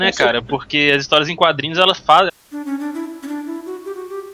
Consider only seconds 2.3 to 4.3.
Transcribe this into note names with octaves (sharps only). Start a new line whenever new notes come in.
D4
C#4
D4
E4
C#4
D4
E4
F#4
G4
F#4
G4